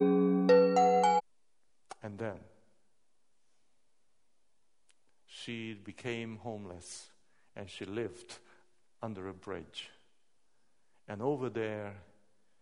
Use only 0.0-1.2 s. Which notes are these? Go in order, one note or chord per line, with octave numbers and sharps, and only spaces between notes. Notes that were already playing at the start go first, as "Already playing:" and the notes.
Already playing: F#3 C#4 G#4
B4
F#5
G#5